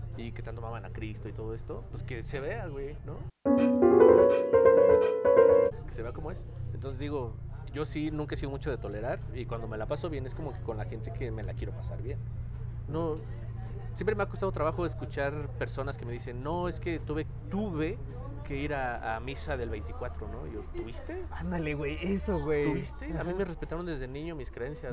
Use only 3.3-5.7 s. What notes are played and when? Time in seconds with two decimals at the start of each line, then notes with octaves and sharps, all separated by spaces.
3.45 B3 C#4
3.58 B3 C#4
3.82 F4 G4
3.90 F#4 G#4
4.00 A4 B4
4.08 A#4 C5
4.18 B4 C#5
4.53 A#4 C5
4.65 A#4 C5
4.77 B4 C#5
4.89 A4 B4
5.25 B4 C#5
5.37 A#4 C5
5.49 B4 C#5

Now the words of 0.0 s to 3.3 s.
y que tanto maman a Cristo y todo esto, pues que se vea, güey, ¿no?